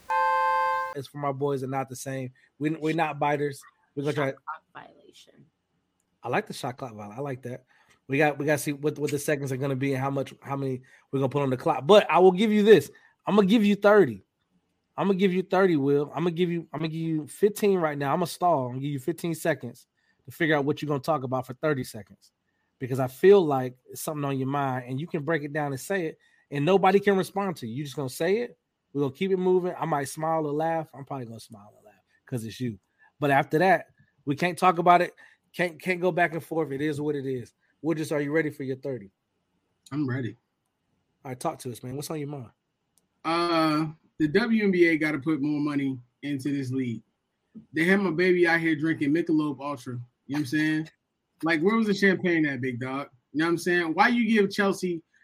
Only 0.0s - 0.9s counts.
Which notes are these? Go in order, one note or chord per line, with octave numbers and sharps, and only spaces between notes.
C5 A5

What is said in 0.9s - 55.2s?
It's from our boys and not the same. We, we're not biters. We're gonna try. Shot clock violation. I like the shot clock violence. I like that. We got we got to see what what the seconds are gonna be and how much how many we're gonna put on the clock. But I will give you this. I'm gonna give you 30. I'm gonna give you 30, Will. I'm gonna give you I'm gonna give you 15 right now. I'm gonna stall. I'm gonna give you 15 seconds to figure out what you're gonna talk about for 30 seconds. Because I feel like it's something on your mind and you can break it down and say it, and nobody can respond to you. You're just gonna say it. We're gonna keep it moving. I might smile or laugh. I'm probably gonna smile or laugh because it's you. But after that, we can't talk about it. Can't can't go back and forth. It is what it is. We're just are you ready for your 30? I'm ready. All right, talk to us, man. What's on your mind? Uh, the WNBA got to put more money into this league. They had my baby out here drinking Michelob Ultra. You know what I'm saying? Like, where was the champagne at, big dog? You know what I'm saying? Why you give Chelsea